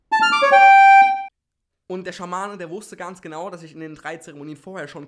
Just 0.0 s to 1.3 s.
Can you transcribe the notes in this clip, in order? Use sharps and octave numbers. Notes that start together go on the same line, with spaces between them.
A5
F6
D6
C#5
G5